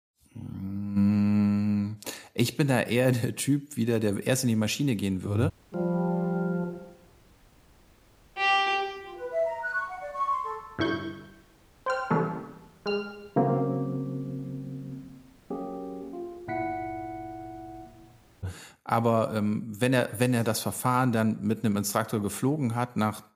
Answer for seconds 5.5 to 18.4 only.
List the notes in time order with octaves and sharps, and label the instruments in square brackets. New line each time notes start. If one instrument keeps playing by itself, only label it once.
[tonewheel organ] F3 [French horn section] G3
[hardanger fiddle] G4
[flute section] F4
B4
E5
A#5
F#6
C#6
F#5
D5
C#6
C6
A4
[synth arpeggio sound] G2 D3 E4 C#6 G6
C5 G5 F6
C#3 E3 G3 A#3 A4
G#3 F6
[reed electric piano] C#3 F#3 A#3 C4
[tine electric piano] F#3 A#3 C#4 G4 G#4
F4
G1 A#2 E4 F#5 B6 C#7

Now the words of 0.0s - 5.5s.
Ich bin da eher der Typ wieder, der erst in die Maschine gehen würde.